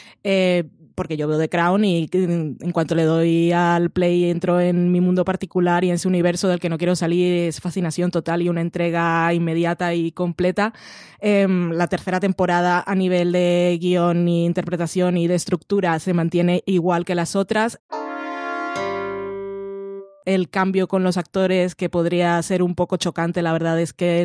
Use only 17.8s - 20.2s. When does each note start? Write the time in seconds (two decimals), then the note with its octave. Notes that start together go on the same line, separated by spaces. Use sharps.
17.92 C#4 D#4 F4 A4 A5
18.76 G#1 G3